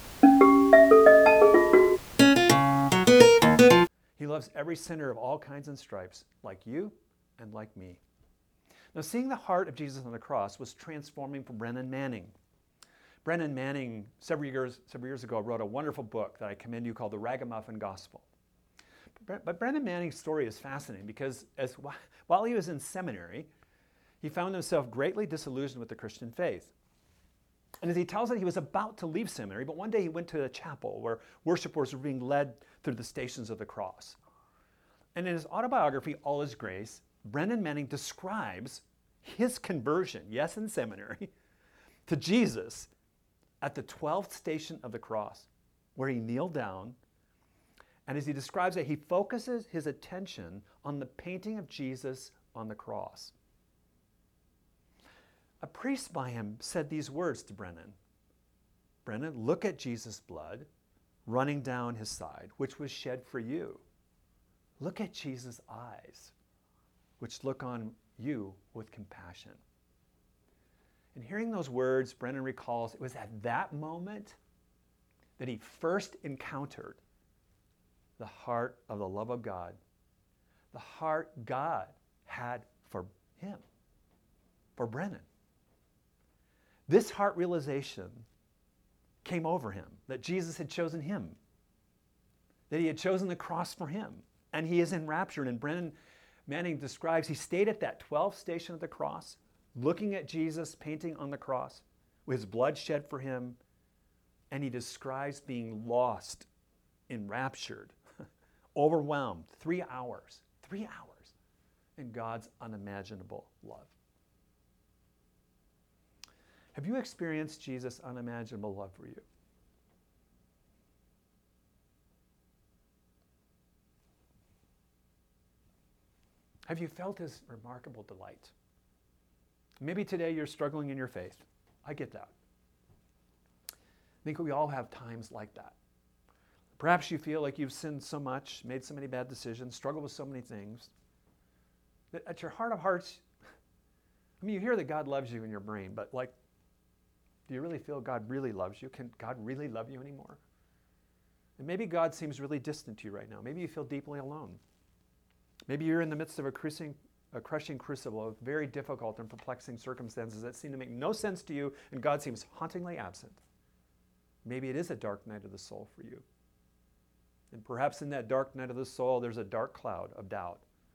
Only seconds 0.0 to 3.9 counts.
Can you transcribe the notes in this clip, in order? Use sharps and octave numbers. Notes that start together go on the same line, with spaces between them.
C#4
G4
E5
A4
D#5
A5
G#4
F4
F#4
C#4
F4
C#3
F#3
B3
A#4
D#2
B3
F3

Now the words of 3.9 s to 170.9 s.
He loves every sinner of all kinds and stripes, like you and like me. Now, seeing the heart of Jesus on the cross was transforming for Brennan Manning. Brennan Manning, several years, several years ago, wrote a wonderful book that I commend you called The Ragamuffin Gospel. But Brennan Manning's story is fascinating because as, while he was in seminary, he found himself greatly disillusioned with the Christian faith. And as he tells it, he was about to leave seminary, but one day he went to a chapel where worshipers were being led through the stations of the cross. And in his autobiography, All Is Grace, Brennan Manning describes his conversion, yes, in seminary, to Jesus at the 12th station of the cross, where he kneeled down and as he describes it, he focuses his attention on the painting of Jesus on the cross. A priest by him said these words to Brennan Brennan, look at Jesus' blood running down his side, which was shed for you. Look at Jesus' eyes, which look on you with compassion. And hearing those words, Brennan recalls it was at that moment that he first encountered the heart of the love of God, the heart God had for him, for Brennan. This heart realization came over him that Jesus had chosen him, that he had chosen the cross for him, and he is enraptured. And Brennan Manning describes he stayed at that 12th station of the cross, looking at Jesus painting on the cross with his blood shed for him, and he describes being lost, enraptured overwhelmed, three hours, three hours in God's unimaginable love. Have you experienced Jesus' unimaginable love for you? Have you felt his remarkable delight? Maybe today you're struggling in your faith. I get that. I think we all have times like that. Perhaps you feel like you've sinned so much, made so many bad decisions, struggled with so many things, that at your heart of hearts, I mean, you hear that God loves you in your brain, but like, do you really feel God really loves you? Can God really love you anymore? And maybe God seems really distant to you right now. Maybe you feel deeply alone. Maybe you're in the midst of a crushing, a crushing crucible of very difficult and perplexing circumstances that seem to make no sense to you, and God seems hauntingly absent. Maybe it is a dark night of the soul for you. And perhaps in that dark night of the soul, there's a dark cloud of doubt,